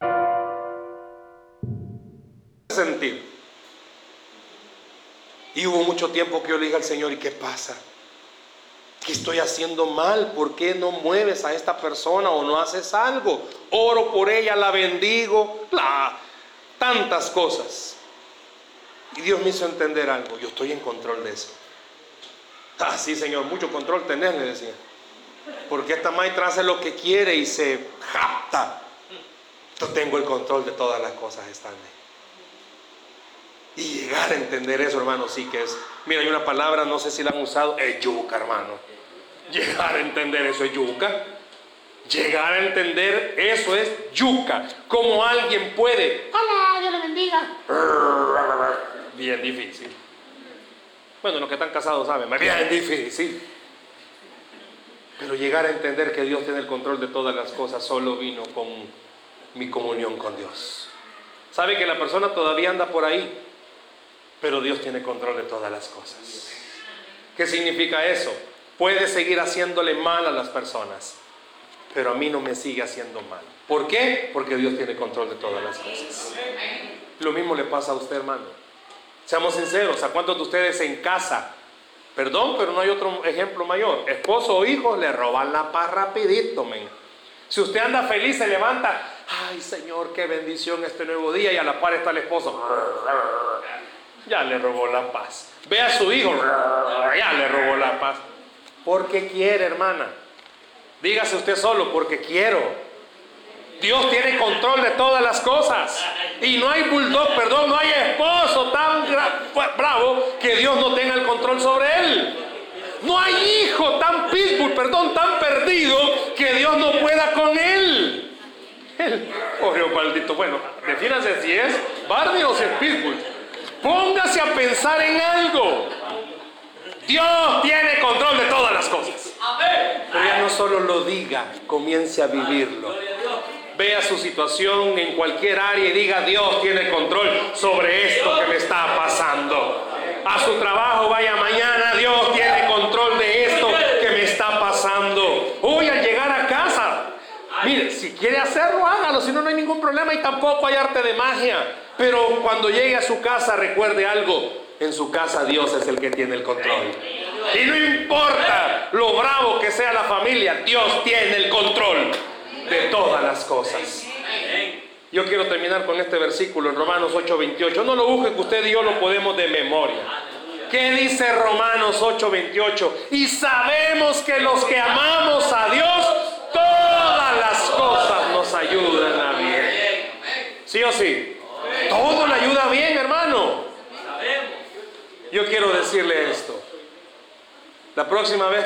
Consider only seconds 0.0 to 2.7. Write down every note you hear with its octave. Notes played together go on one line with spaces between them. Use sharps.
F4 B4 D5 F5 F#5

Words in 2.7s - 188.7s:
sentir. Y hubo mucho tiempo que yo le dije al Señor, ¿y qué pasa? ¿Qué estoy haciendo mal? ¿Por qué no mueves a esta persona o no haces algo? Oro por ella, la bendigo, la, tantas cosas. Y Dios me hizo entender algo. Yo estoy en control de eso. Ah, sí, Señor, mucho control tenés, le decía. Porque esta maestra hace lo que quiere y se japta. Yo tengo el control de todas las cosas, Stanley. Y llegar a entender eso, hermano, sí que es. Mira, hay una palabra, no sé si la han usado, es yuca, hermano. Llegar a entender eso es yuca. Llegar a entender eso es yuca. Como alguien puede. Hola, Dios le bendiga. Bien difícil. Bueno, los que están casados saben, es bien difícil. Pero llegar a entender que Dios tiene el control de todas las cosas solo vino con mi comunión con Dios. Sabe que la persona todavía anda por ahí, pero Dios tiene control de todas las cosas. ¿Qué significa eso? Puede seguir haciéndole mal a las personas, pero a mí no me sigue haciendo mal. ¿Por qué? Porque Dios tiene control de todas las cosas. Lo mismo le pasa a usted, hermano. Seamos sinceros, ¿a cuántos de ustedes en casa? Perdón, pero no hay otro ejemplo mayor. Esposo o hijo le roban la paz rapidito, men. Si usted anda feliz, se levanta, ay Señor, qué bendición este nuevo día y a la par está el esposo. Ya le robó la paz. Ve a su hijo, ya le robó la paz. Porque quiere, hermana. Dígase usted solo, porque quiero. Dios tiene control de todas las cosas. Y no hay bulldog, perdón, no hay esposo tan bravo que Dios no tenga el control sobre él. No hay hijo tan pitbull, perdón, tan perdido que Dios no pueda con él. pobre maldito. Bueno, defínase si es Barney o si es pitbull. Póngase a pensar en algo. Dios tiene control de todas las cosas. Pero ya no solo lo diga, comience a vivirlo vea su situación en cualquier área y diga, Dios tiene control sobre esto que me está pasando. A su trabajo vaya mañana, Dios tiene control de esto que me está pasando. Hoy al llegar a casa, mire, si quiere hacerlo, hágalo, si no, no hay ningún problema y tampoco hay arte de magia. Pero cuando llegue a su casa, recuerde algo, en su casa Dios es el que tiene el control. Y no importa lo bravo que sea la familia, Dios tiene el control de todas las cosas. Yo quiero terminar con este versículo en Romanos 8:28. No lo busque que usted y yo lo podemos de memoria. ¿Qué dice Romanos 8:28? Y sabemos que los que amamos a Dios, todas las cosas nos ayudan a bien. ¿Sí o sí? Todo le ayuda bien, hermano. Yo quiero decirle esto. La próxima vez